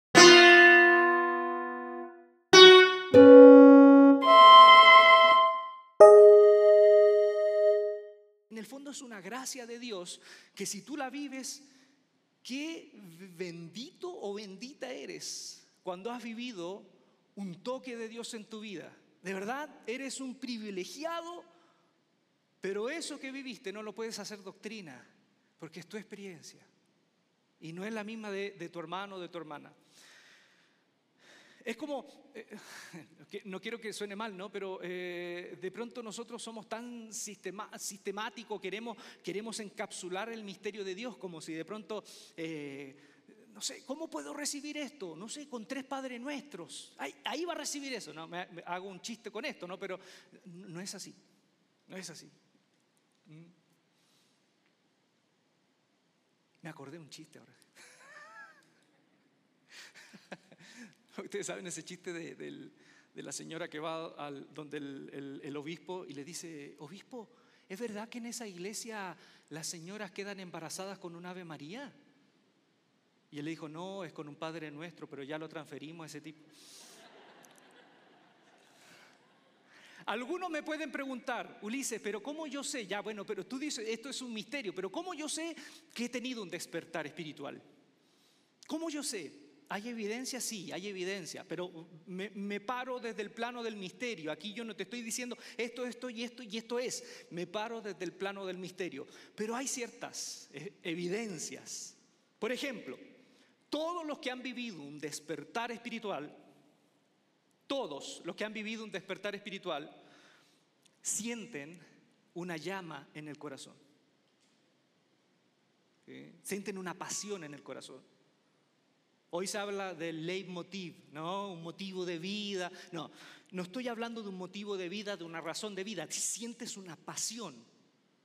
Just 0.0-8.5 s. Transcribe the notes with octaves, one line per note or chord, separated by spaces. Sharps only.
B3 F4
F#4
C#4 B4 D5
E5 C6
G#4 D#5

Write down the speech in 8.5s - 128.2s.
en el fondo es una gracia de Dios, que si tú la vives, qué bendito o bendita eres cuando has vivido un toque de Dios en tu vida. De verdad, eres un privilegiado, pero eso que viviste no lo puedes hacer doctrina, porque es tu experiencia. y no es la misma de, tu hermano o de tu hermana. Es como, eh, no quiero que suene mal, ¿no? Pero eh, de pronto nosotros somos tan sistemáticos, queremos, queremos encapsular el misterio de Dios, como si de pronto, eh, no sé, ¿cómo puedo recibir esto? No sé, con tres Padres Nuestros. Ahí, va a recibir eso, ¿no? Me, hago un chiste con esto, ¿no? Pero no es así, no es así. ¿Mm? Me acordé un chiste ahora. Ustedes saben ese chiste de, la señora que va al, donde el, obispo y le dice, obispo, ¿es verdad que en esa iglesia las señoras quedan embarazadas con un Ave María? Y él le dijo, no, es con un Padre Nuestro, pero ya lo transferimos a ese tipo. Algunos me pueden preguntar, Ulises, pero ¿cómo yo sé? Ya, bueno, pero tú dices, esto es un misterio, pero ¿cómo yo sé que he tenido un despertar espiritual? ¿Cómo yo sé? ¿Hay evidencia? Sí, hay evidencia, pero me, paro desde el plano del misterio. Aquí yo no te estoy diciendo esto, esto y esto y esto es. Me paro desde el plano del misterio. Pero hay ciertas eh, evidencias. Por ejemplo, todos los que han vivido un despertar espiritual todos los que han vivido un despertar espiritual sienten una llama en el corazón. Sienten una pasión en el corazón. Hoy se habla del leitmotiv, ¿no? Un motivo de vida. No, no estoy hablando de un motivo de vida, de una razón de vida. Si sientes una pasión.